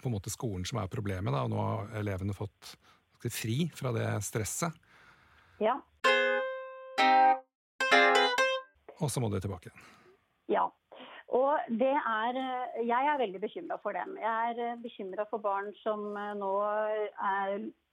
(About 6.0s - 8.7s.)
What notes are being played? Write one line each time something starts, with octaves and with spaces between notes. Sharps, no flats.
B3 D4 G#4 C5
C4 D#4 G4
C5
C4 F4 G#4 D5
B4
C5